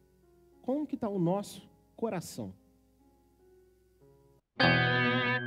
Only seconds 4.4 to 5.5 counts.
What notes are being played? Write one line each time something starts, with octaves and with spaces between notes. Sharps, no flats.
E2 B2 B3 C4 G6 G#6 G7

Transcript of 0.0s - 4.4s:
Como que está o nosso coração?